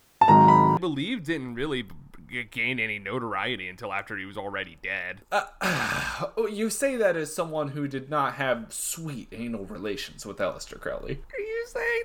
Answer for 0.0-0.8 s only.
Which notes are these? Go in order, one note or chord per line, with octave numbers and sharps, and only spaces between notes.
A5
G#1 G#2 D#3 F#3 A#5
B5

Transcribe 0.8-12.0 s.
believe, didn't really gain any notoriety until after he was already dead. Uh, oh, you say that as someone who did not have sweet anal relations with Aleister Crowley. Are you saying